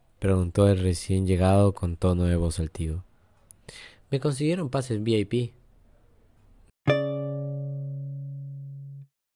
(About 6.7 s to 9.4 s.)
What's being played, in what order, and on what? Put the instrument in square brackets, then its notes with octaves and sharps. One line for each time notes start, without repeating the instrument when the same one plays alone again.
[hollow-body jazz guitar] C#3 D5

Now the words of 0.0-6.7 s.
preguntó el recién llegado con tono de voz altivo. Me consiguieron pases VIP.